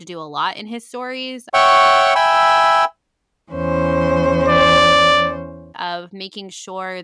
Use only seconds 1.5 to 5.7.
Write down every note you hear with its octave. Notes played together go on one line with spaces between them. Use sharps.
C#5 E5 F#5 G5 C#6
E5 G5 G#5 B5 E6
E2 C#4 C5
D5